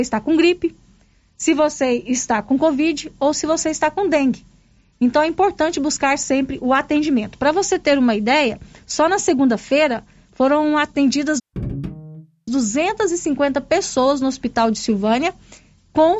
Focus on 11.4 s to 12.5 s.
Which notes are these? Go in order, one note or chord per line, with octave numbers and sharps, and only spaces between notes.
A#2
C3
C#3
D#3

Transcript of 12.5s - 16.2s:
250 pessoas no Hospital de Silvânia com